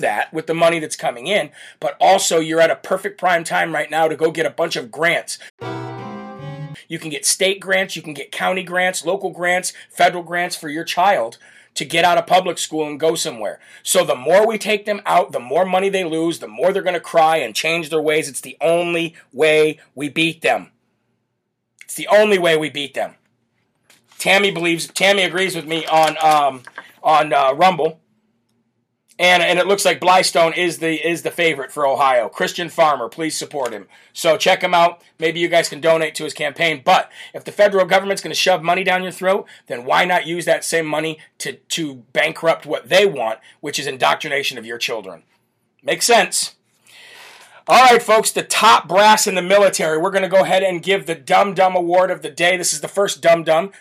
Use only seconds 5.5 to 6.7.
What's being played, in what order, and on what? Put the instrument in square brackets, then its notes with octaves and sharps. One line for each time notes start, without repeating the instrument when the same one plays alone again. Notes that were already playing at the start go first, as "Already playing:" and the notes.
[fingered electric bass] B2 [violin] E4 [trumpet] G4 [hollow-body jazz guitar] A#4 F#5
[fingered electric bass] G3 G#3 [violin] C4
[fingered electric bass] D3 D#3 [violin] C#4